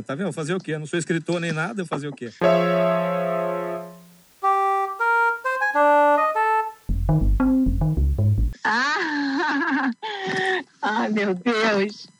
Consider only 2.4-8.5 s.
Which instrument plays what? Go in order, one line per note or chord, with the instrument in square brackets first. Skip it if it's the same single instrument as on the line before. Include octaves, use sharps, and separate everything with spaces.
[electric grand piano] F3 G#4 C#5 E5
[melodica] G4
A#4
C5
G#5
D4
D#5
A4
[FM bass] F1
D#3
G1
C4
F1
D#3
C#2
G#2
A1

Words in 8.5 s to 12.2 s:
Ah, Ai, meu Deus.